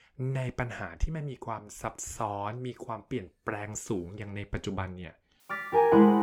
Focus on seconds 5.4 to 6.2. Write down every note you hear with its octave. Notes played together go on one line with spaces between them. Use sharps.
D6 F6 A6 B6
G4 A#4 G#5
G#3 A3 E4 C5 F#5 B5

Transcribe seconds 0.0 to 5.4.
ในปัญหาที่มันมีความซับซ้อน มีความเปลี่ยนแปลงสูงอย่างในปัจจุบันเนี่ย